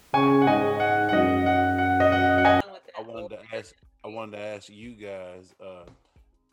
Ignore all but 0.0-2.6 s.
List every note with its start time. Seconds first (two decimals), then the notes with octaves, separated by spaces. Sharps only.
0.14 C#3 G#5 C#6
0.42 F#5
0.47 G#2 D#5 G#5
0.80 F#5
1.09 F#5
1.13 F#2 D#5
1.46 F#5
1.78 F#5
2.00 D#5
2.12 F#5
2.38 F#5
2.45 D#5 G#5